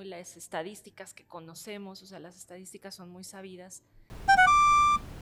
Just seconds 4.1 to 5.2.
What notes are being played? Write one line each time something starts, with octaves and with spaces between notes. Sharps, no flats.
G5
F#5
D6